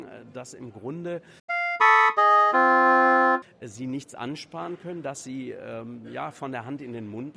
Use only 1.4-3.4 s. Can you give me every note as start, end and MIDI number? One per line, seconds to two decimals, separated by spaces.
1.49 1.75 77
1.80 2.08 69
1.80 2.08 83
1.80 2.08 85
1.80 2.08 87
2.17 2.51 68
2.17 2.51 75
2.53 3.35 60
2.53 3.35 65